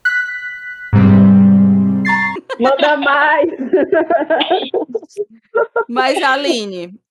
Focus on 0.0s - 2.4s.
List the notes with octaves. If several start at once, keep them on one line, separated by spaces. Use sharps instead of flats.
F#6 B6
G#2 C3 G3 C4
A#5 C#6 A6 C7